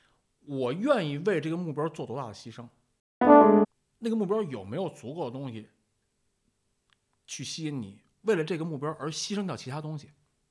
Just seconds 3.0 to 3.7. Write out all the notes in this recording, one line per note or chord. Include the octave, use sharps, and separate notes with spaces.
B3
A3 D4
G#3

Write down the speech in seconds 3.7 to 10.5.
那个目标有没有足够的东西去吸引你？为了这个目标而牺牲掉其他东西，